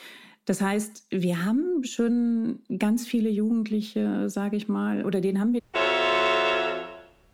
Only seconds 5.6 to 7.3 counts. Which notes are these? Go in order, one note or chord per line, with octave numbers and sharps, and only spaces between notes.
F2 F4 F#4 A4 C#5 E5